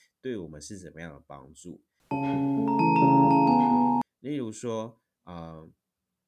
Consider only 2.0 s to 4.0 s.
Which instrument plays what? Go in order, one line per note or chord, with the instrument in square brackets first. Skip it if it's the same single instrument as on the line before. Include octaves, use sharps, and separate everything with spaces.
[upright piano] C#3 [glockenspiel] A5
[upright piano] C#3
A3
[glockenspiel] A#5
[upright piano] E3 [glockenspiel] A5
[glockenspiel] A#5
[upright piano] C#3
C#3
[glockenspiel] A5
[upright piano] B3 [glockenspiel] G#5
[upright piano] B3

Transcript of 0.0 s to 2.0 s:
对我们是怎么样的帮助，